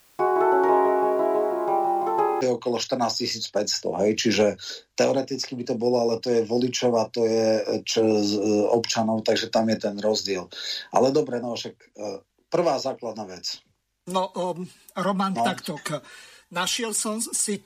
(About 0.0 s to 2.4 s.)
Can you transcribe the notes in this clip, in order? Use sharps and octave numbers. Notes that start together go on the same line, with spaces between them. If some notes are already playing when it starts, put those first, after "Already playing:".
G#3 F#4
E4 A4
C#4
G#3 A#4
G#3
G#3
E4
G#3
F4
G3
G3
F4 A4
G3 G#4